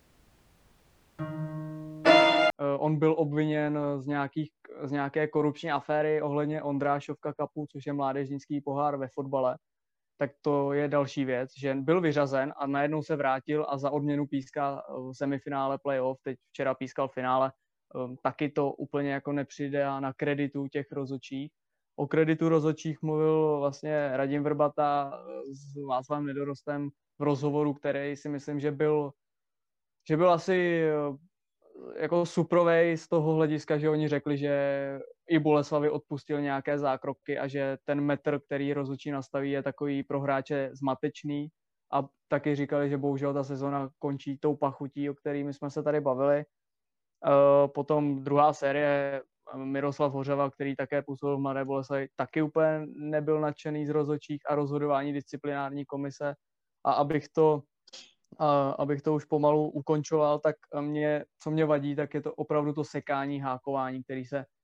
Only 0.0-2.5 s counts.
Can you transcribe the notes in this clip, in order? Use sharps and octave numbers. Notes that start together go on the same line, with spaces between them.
D#3
D#4 E4 B4 F5 G#5